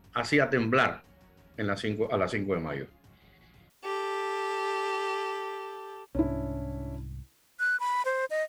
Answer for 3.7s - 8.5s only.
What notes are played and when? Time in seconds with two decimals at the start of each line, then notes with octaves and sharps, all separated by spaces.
3.82 G4 A4
6.15 C2 G#2 C#4 D4 E4
7.60 F#6
7.80 B5
8.05 C5
8.30 D#5